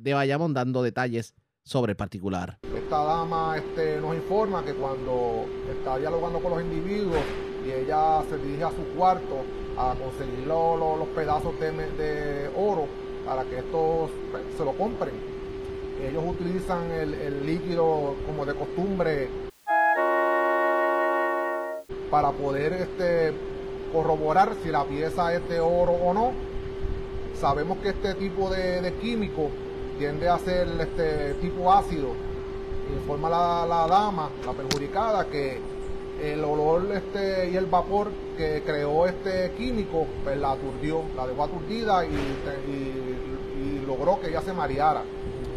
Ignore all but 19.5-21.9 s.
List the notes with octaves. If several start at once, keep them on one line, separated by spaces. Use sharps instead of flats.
E4 F5 G#5
C#4 F4 F#4 A#4 D#5